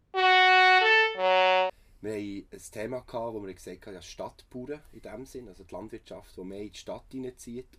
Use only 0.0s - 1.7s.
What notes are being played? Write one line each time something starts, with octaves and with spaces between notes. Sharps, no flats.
F#4
A4
F#3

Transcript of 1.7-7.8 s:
wir hatten ein Thema, gehabt, wo wir gesagt haben, ja, Stadtbauern in dem Sinn, also die Landwirtschaft, die mehr in die Stadt hineinzieht.